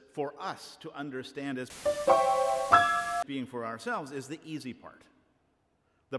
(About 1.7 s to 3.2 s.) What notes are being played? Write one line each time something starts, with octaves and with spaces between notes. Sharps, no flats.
D5
C5 C#5 E5 G5 C#6
F5 D6 E6 G#6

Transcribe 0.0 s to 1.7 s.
for us to understand as